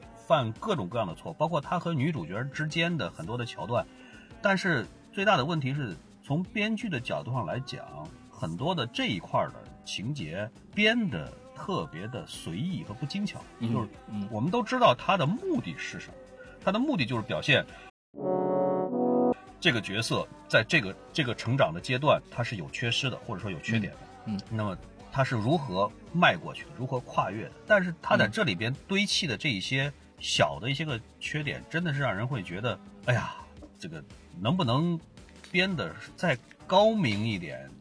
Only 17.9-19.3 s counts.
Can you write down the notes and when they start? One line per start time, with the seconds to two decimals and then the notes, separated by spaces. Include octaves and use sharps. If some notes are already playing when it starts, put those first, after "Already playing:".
18.15 D2 C#3 F#3
18.86 C#3 F#3 B3 E4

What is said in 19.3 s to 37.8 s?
这个角色在这个这个成长的阶段，他是有缺失的，或者说有缺点的。嗯那么他是如何迈过去的，如何跨越的？但是他在嗯这里边堆砌的这一些小的一些个缺点，真的是让人会觉得，哎呀，这个能不能编的再高明一点？